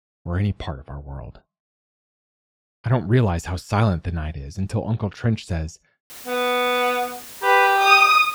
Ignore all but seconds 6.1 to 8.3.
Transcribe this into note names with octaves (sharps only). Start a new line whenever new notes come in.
B3
G4 B4
D#6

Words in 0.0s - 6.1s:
or any part of our world. I don't realize how silent the night is until Uncle Trench says,